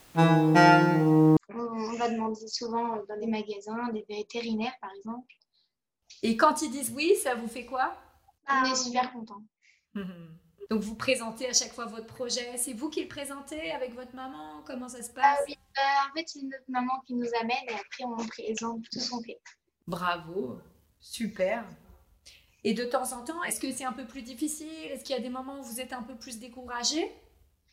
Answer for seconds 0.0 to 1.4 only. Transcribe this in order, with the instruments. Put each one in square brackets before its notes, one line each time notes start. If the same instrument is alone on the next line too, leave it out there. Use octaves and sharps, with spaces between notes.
[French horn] D#3 [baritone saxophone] E3
[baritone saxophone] F3
[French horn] D#3